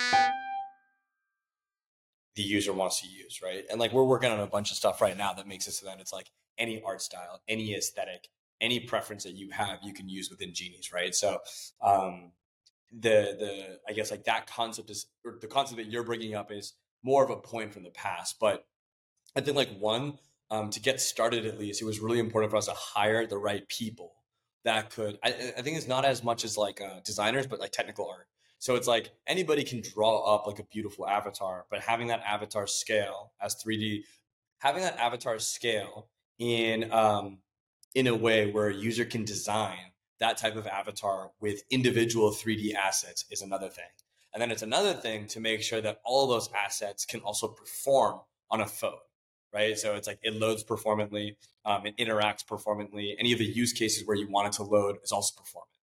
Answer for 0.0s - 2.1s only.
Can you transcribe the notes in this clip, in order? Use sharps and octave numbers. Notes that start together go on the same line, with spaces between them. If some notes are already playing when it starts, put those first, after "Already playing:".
Already playing: B3
G5